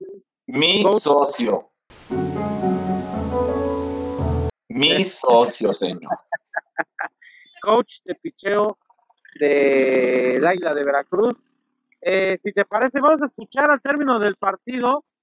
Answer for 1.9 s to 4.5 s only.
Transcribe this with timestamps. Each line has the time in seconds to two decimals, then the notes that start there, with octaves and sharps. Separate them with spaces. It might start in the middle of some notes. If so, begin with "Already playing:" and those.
2.10 F#2 D3 F#3 A3 F#4 F#5
2.35 G#3 G#4
2.61 F#3 F#4
2.87 F#3 F#4
3.13 E2 C#3 G#3 A3 A4
3.30 B3 B4
3.48 C#4 C#5
4.18 E1 E2 D3 A3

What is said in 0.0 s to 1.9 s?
Mi socio.